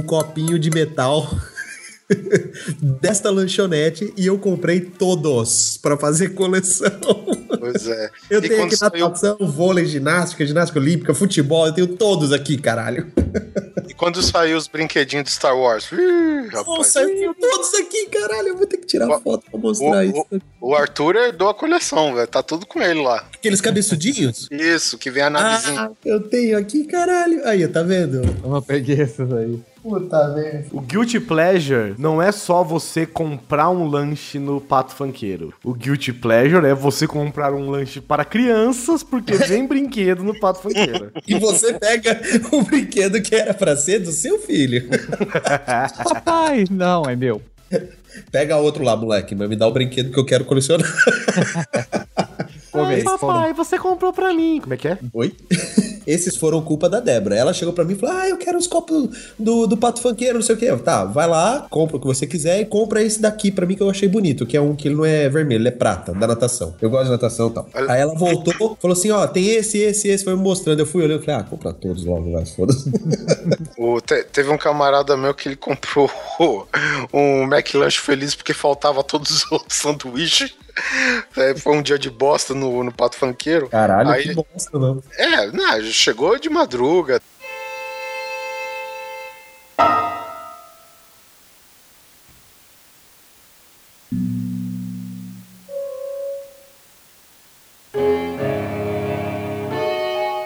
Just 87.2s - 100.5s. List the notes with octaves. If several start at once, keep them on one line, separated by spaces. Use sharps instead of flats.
A4 C5
E5 F5 A#5 D#6 E6
A#2 F#3 B3
C5 C#5
F2 C4 G#4 C#5
F2 G#2 C#3 C#5 D5 E5
F#4 A4 D#5
G#5